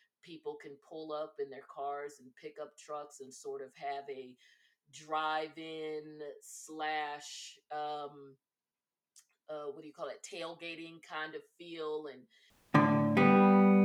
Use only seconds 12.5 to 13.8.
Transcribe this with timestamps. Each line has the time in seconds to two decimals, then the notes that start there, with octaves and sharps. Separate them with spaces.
12.74 A2 D3
13.17 G3 B3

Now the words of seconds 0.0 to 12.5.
people can pull up in their cars and pick up trucks and sort of have a drive in slash um uh what do you call it tailgating kind of feel and